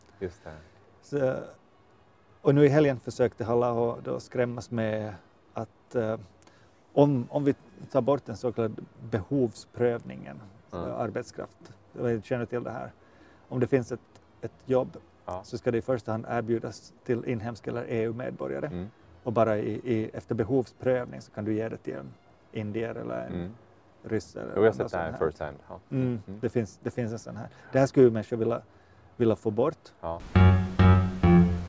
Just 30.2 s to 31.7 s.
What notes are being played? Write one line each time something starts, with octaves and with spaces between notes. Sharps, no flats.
F#2
F#2
F2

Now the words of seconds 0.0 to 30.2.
Just det. Så, och nu i helgen försökte halla då skrämmas med att eh, om, om vi tar bort den så kallade behovsprövningen Mm. arbetskraft, jag känner till det här, om det finns ett, ett jobb Ja. så ska det i första hand erbjudas till inhemska eller EU-medborgare Mm. och bara i, i, efter behovsprövning så kan du ge det till en indier eller en Mm. ryss. Eller Jo, jag har sett det här first hand. Ja. Mm, Mm. det, finns, det finns en sån här. Det här skulle ju människor vilja, vilja få bort Ja.